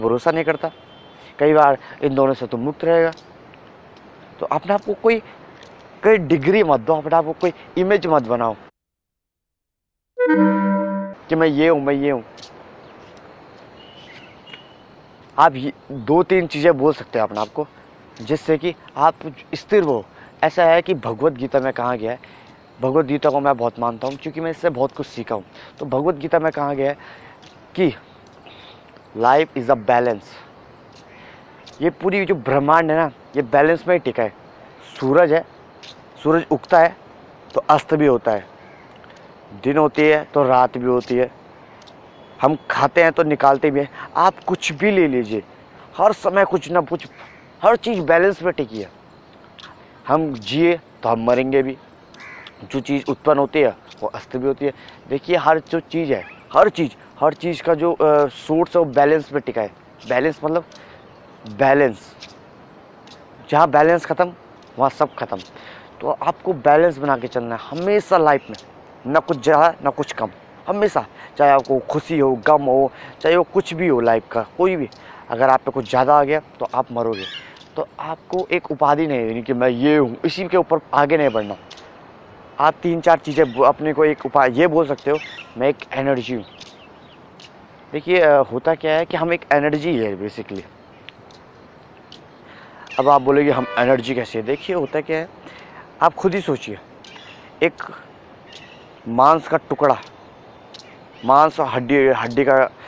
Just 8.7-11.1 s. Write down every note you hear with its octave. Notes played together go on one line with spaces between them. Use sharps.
B4
D#4
G3